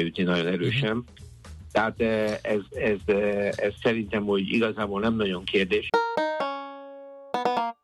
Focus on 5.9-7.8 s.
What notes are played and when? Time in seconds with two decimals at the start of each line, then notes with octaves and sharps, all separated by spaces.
5.94 A#4
6.17 D#4
6.40 C#4
7.34 B3
7.45 B3
7.57 A#3